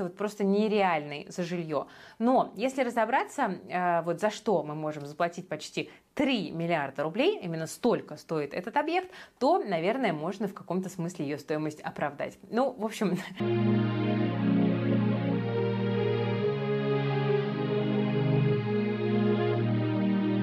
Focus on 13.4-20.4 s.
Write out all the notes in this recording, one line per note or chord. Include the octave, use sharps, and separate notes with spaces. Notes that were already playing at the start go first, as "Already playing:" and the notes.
Already playing: A#2 G#3 F4
D#4
A#2 F3 G#3 C#4
A#2 G3 A#4
G#4
C#3 G#3 G#4
G4
C3 D#3 G#3 G#4
A#2 G#3 G#4
F4
A#2 G3 D#4
D#4